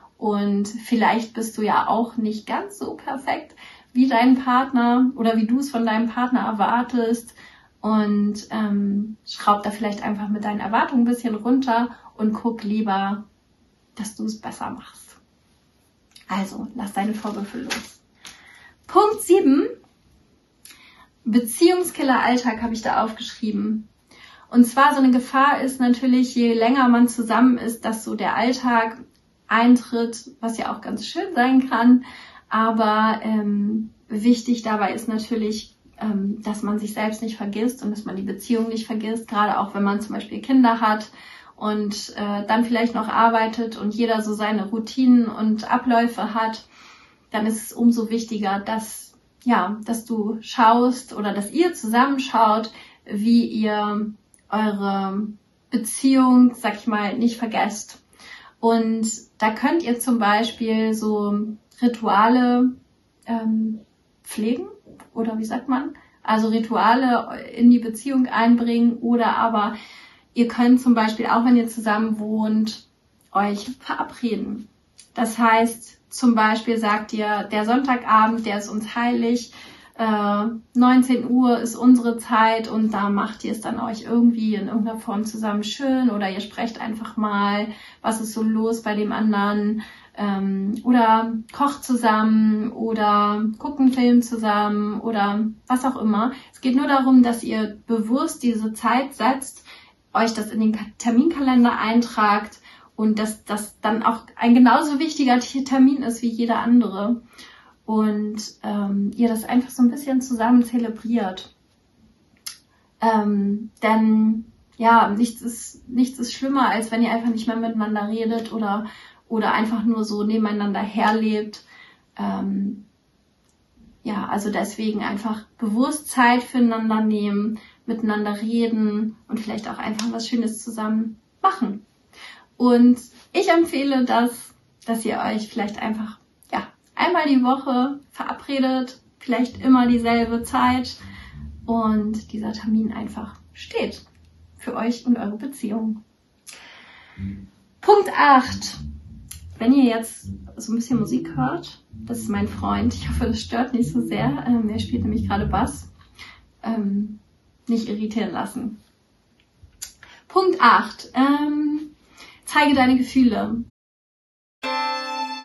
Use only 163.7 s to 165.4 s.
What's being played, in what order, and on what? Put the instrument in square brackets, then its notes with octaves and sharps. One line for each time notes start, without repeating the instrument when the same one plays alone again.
[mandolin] C4 D4 [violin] A5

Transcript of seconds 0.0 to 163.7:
und vielleicht bist du ja auch nicht ganz so perfekt wie dein Partner oder wie du es von deinem Partner erwartest und ähm, schraub da vielleicht einfach mit deinen Erwartungen ein bisschen runter und guck lieber, dass du es besser machst. Also, lass deine Vorwürfe los. Punkt 7. Beziehungskiller Alltag habe ich da aufgeschrieben. Und zwar so eine Gefahr ist natürlich, je länger man zusammen ist, dass so der Alltag eintritt, was ja auch ganz schön sein kann. Aber ähm, wichtig dabei ist natürlich, ähm, dass man sich selbst nicht vergisst und dass man die Beziehung nicht vergisst, gerade auch wenn man zum Beispiel Kinder hat und äh, dann vielleicht noch arbeitet und jeder so seine Routinen und Abläufe hat, dann ist es umso wichtiger, dass ja, dass du schaust oder dass ihr zusammenschaut, wie ihr eure Beziehung, sag ich mal, nicht vergesst. Und da könnt ihr zum Beispiel so Rituale ähm, pflegen oder wie sagt man? Also Rituale in die Beziehung einbringen oder aber ihr könnt zum Beispiel auch, wenn ihr zusammen wohnt, euch verabreden. Das heißt, zum Beispiel sagt ihr, der Sonntagabend, der ist uns heilig, äh, 19 Uhr ist unsere Zeit und da macht ihr es dann euch irgendwie in irgendeiner Form zusammen schön oder ihr sprecht einfach mal, was ist so los bei dem anderen ähm, oder kocht zusammen oder guckt einen Film zusammen oder was auch immer. Es geht nur darum, dass ihr bewusst diese Zeit setzt, euch das in den Terminkalender eintragt und dass das dann auch ein genauso wichtiger Termin ist wie jeder andere und ähm, ihr das einfach so ein bisschen zusammen zelebriert. Ähm, denn ja, nichts ist, nichts ist schlimmer, als wenn ihr einfach nicht mehr miteinander redet oder, oder einfach nur so nebeneinander herlebt. Ähm, ja, also deswegen einfach bewusst Zeit füreinander nehmen, miteinander reden und vielleicht auch einfach was Schönes zusammen machen. Und ich empfehle das, dass ihr euch vielleicht einfach einmal die Woche verabredet, vielleicht immer dieselbe Zeit und dieser Termin einfach steht für euch und eure Beziehung. Punkt 8. Wenn ihr jetzt so ein bisschen Musik hört, das ist mein Freund. Ich hoffe, das stört nicht so sehr. Ähm, er spielt nämlich gerade Bass. Ähm, nicht irritieren lassen. Punkt 8. Ähm, zeige deine Gefühle.